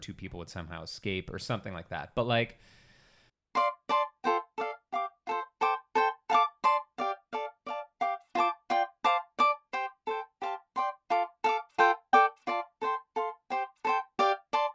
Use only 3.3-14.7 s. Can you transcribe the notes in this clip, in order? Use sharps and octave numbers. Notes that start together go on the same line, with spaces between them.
D5 F5 C6
D5 A5 C6
F4 A4 C5 G5
A4 D5 F5
G4 F5 D6
F4 A4 C5
A4 C5 G5 D6
A4 C5 G5
A4 F5 A5 D6
D5 A5 C6
G4 D5 F5
A4 D5 F5
D5 F5 A5
G4 F5 D6
F4 C5 A5 D6
F4 D5 G5
C5 F5 A5 D6
D5 A5 D6
G4 C5 G5
A4 C5 G5
G4 C5 F5 A5
D5 G5 C6
F4 A4 F5 D6
A4 F5 D6
F4 A4 C5 G5
A4 D5 G5 D6
F4 D5 F5 A5
A4 C5 G5 C6
A4 F5 C6
G4 C5 G5
A4 C5 G5
G4 D5 F5
D5 A5 C6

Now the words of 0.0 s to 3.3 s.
two people would somehow escape or something like that. But like